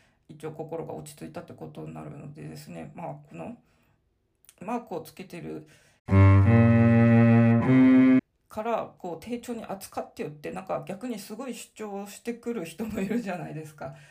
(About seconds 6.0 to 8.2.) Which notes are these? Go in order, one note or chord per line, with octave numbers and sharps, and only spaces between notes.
G2
A#2
C3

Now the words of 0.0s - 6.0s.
一応心が落ち着いたってことになるのでですね、まあ、このマークをつけてる